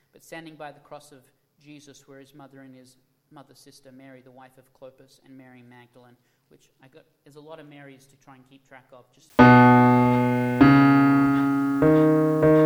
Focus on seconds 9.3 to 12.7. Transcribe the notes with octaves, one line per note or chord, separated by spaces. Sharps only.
B2
C#3
D#3
D#3